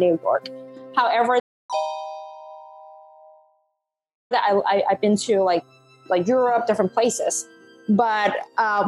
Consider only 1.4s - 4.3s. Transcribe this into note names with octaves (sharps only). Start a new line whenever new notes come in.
D#5 G5 A#5 B5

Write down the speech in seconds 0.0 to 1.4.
New York. However,